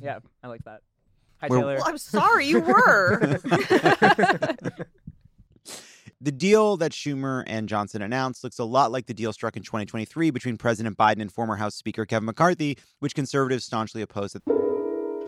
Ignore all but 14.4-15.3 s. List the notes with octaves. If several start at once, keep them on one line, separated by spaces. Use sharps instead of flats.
D4 E4 G#4 A#4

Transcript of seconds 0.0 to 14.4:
Yeah, I like that. Hi, We're- Taylor. Well, I'm sorry, you were. The deal that Schumer and Johnson announced looks a lot like the deal struck in 2023 between President Biden and former House Speaker Kevin McCarthy, which conservatives staunchly opposed at